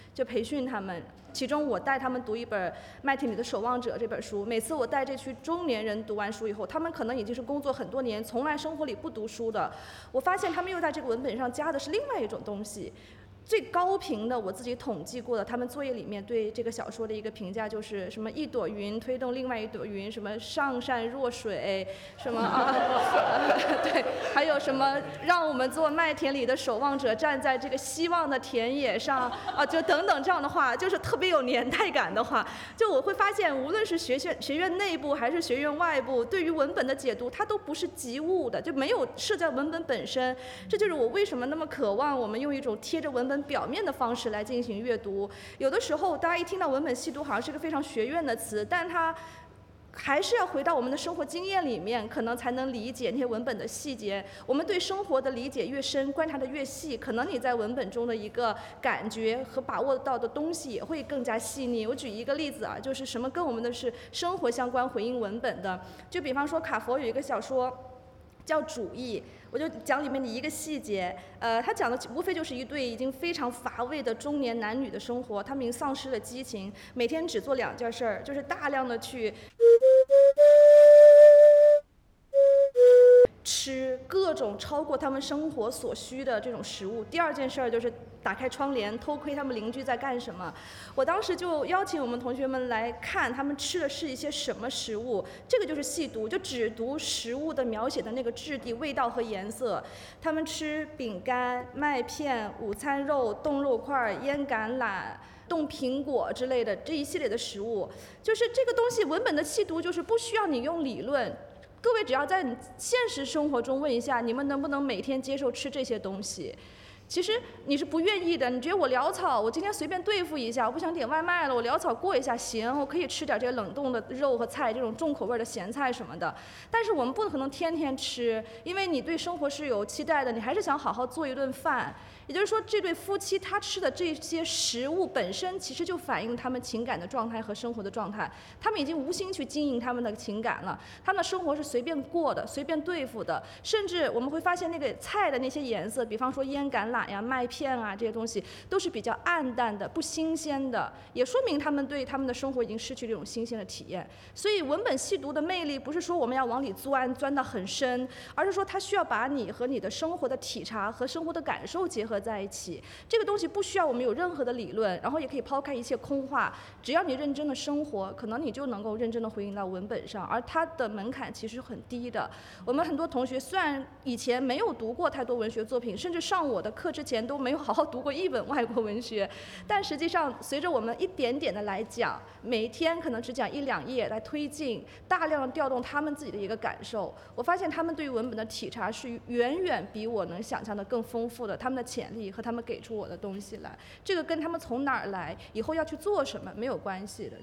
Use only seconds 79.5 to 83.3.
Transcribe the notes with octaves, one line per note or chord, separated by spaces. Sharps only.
A#4
C5
C#5
D5
C#5
B4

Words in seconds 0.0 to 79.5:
就培训他们。其中我带他们读一本《麦田里的守望者》这本书，每次我带这群中年人读完书以后，他们可能已经是工作很多年，从来生活里不读书的，我发现他们又在这个文本上加的是另外一种东。 시. 最高频的，我自己统计过的，他们作业里面对这个小说的一个评价就是什么一朵云推动另外一朵云，什么上善若水，什么啊，对，还有什么让我们做麦田里的守望者，站在这个希望的田野上啊，就等等这样的话，就是特别有年代感的话，就我会发现，无论是学院学院内部还是学院外部，对于文本的解读，它都不是及物的，就没有涉及文本本身。这就是我为什么那么渴望我们用一种贴着文本。表面的方式来进行阅读，有的时候大家一听到文本细读，好像是个非常学院的词，但它还是要回到我们的生活经验里面，可能才能理解那些文本的细节。我们对生活的理解越深，观察的越细，可能你在文本中的一个感觉和把握到的东西也会更加细腻。我举一个例子啊，就是什么跟我们的是生活相关、回应文本的，就比方说卡佛有一个小说叫《主义》。我就讲里面的一个细节，呃，他讲的无非就是一对已经非常乏味的中年男女的生活，他们已经丧失了激情，每天只做两件事儿，就是大量的去